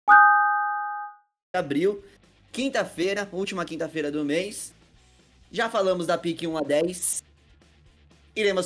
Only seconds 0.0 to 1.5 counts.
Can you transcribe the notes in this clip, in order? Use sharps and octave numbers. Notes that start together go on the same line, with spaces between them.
G#5 D#6 F#6 G6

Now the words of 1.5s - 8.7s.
abril, quinta-feira, última quinta-feira do mês. Já falamos da PIC 1 a 10. Iremos